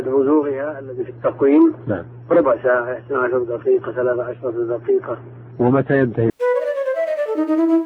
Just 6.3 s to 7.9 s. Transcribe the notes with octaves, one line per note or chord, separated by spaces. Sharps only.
B4
C#5
D#5
D5
C#5
C5
E5
D#5
D5
A4
D#4
D#4
E4
E4